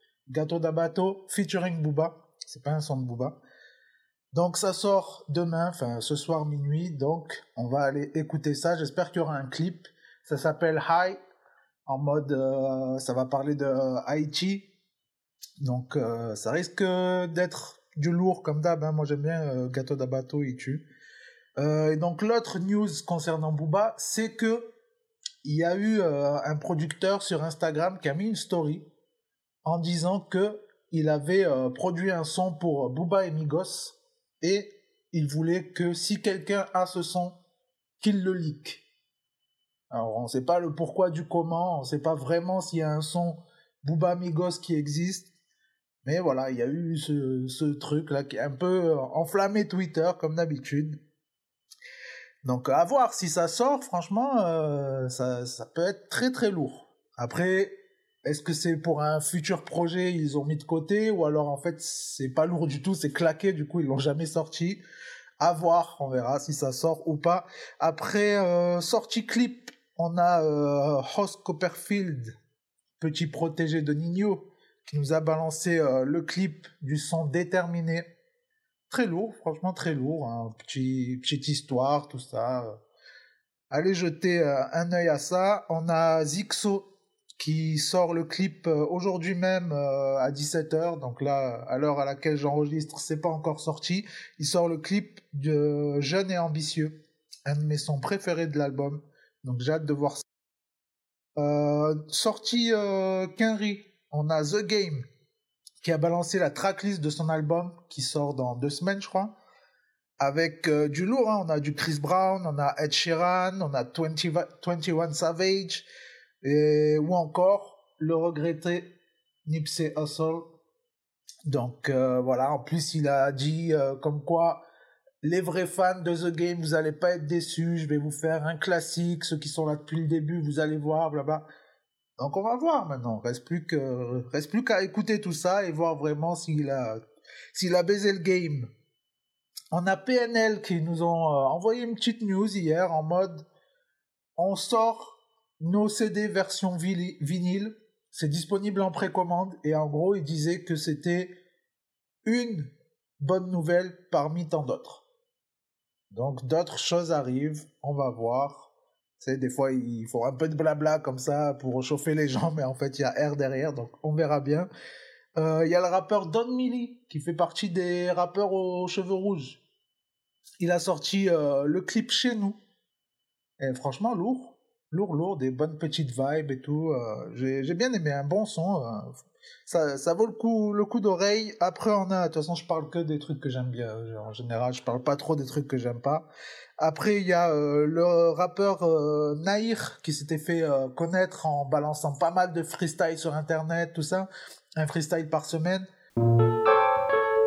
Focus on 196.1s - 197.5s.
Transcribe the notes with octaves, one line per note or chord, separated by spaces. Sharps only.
A#2
A4
C5 C#5 G5 A5 D6 E6
A4 C#5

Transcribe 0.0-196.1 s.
Gâteau d'Abato, featuring Booba. C'est pas un son de Booba. Donc ça sort demain, enfin ce soir minuit, donc on va aller écouter ça. J'espère qu'il y aura un clip. Ça s'appelle High, en mode, euh, ça va parler de euh, Haïti. Donc euh, ça risque d'être du lourd comme d'hab. Hein. Moi j'aime bien Gâteau d'Abato, il tue. et donc l'autre news concernant Booba, c'est que il y a eu un producteur sur Instagram qui a mis une story en disant que il avait produit un son pour Booba et Migos et il voulait que si quelqu'un a ce son, qu'il le leak. Alors on ne sait pas le pourquoi du comment, on ne sait pas vraiment s'il y a un son Booba Migos qui existe, mais voilà, il y a eu ce, truc là qui est un peu enflammé Twitter comme d'habitude. Donc à voir si ça sort, franchement, euh, ça peut être très très lourd. Après, est-ce que c'est pour un futur projet ils ont mis de côté ou alors en fait c'est pas lourd du tout, c'est claqué du coup ils l'ont jamais sorti. À voir, on verra si ça sort ou pas. Après euh, sortie clip, on a euh, Copperfield, petit protégé de Nino, qui nous a balancé euh, le clip du son déterminé. Très lourd, franchement très lourd, hein. petit petite histoire, tout ça. Allez jeter un œil à ça. On a Zixo qui sort le clip euh, aujourd'hui même euh, à 17h. Donc là, à l'heure à laquelle j'enregistre, c'est pas encore sorti. Il sort le clip de Jeune et ambitieux, un de mes sons préférés de l'album. Donc j'ai hâte de voir ça. Euh, sorti euh, on a The Game qui a balancé la tracklist de son album qui sort dans deux semaines, je crois. Avec du lourd, hein. on a du Chris Brown, on a Ed Sheeran, on a 20, 21 Savage, et, ou encore le regretté Nipsey Hussle. Donc euh, voilà, en plus il a dit euh, comme quoi les vrais fans de The Game, vous allez pas être déçus, je vais vous faire un classique, ceux qui sont là depuis le début, vous allez voir, blabla. Donc on va voir maintenant, reste plus que reste plus qu'à écouter tout ça et voir vraiment s'il a s'il a baisé le game. On a PNL qui nous ont euh, envoyé une petite news hier en mode on sort nos CD version vinyle, c'est disponible en précommande et en gros, il disait que c'était une bonne nouvelle parmi tant d'autres. Donc d'autres choses arrivent, on va voir. C'est des fois il faut un peu de blabla comme ça pour chauffer les gens, mais en fait il y a R derrière, donc on verra bien. Euh, il y a le rappeur Don Millie qui fait partie des rappeurs aux cheveux rouges. Il a sorti euh, le clip chez nous. Et franchement lourd lourd, lourd, des bonnes petites vibes et tout. Euh, j'ai bien aimé un bon son. Euh, ça, vaut le coup, le coup d'oreille. Après, on a, de toute façon, je parle que des trucs que j'aime bien. En général, je parle pas trop des trucs que j'aime pas. Après, il y a euh, le rappeur euh, Nair qui s'était fait connaître en balançant pas mal de freestyle sur Internet, tout ça. Un freestyle par semaine.